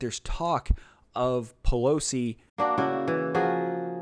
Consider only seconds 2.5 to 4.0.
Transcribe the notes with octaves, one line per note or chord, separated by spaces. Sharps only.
A#3 D4 F#4
C#3 E4 F#4
E3
F3 F#4 G#4 A#4